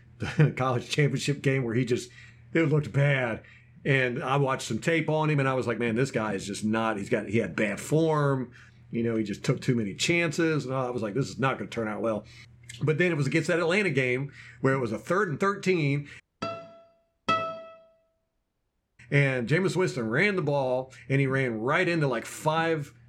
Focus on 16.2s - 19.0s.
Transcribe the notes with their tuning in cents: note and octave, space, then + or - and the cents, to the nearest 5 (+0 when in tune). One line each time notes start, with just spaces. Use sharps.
E5 +25
E5 -10